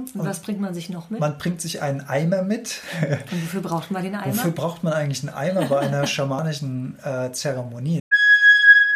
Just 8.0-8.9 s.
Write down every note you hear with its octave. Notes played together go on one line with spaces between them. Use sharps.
G#6